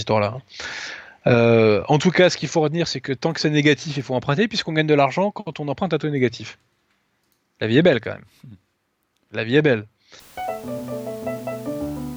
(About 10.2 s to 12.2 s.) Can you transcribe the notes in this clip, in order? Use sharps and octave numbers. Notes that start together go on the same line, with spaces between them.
F#5
A3 E5
B2 D5
B2
D5
A3
A3 E5
B2 E5
B2
E5
A3
D3 D5
D2
B3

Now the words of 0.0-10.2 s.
histoires-là. Hein. Euh, en tout cas, ce qu'il faut retenir, c'est que tant que c'est négatif, il faut emprunter, puisqu'on gagne de l'argent quand on emprunte à taux négatif. La vie est belle quand même. La vie est belle.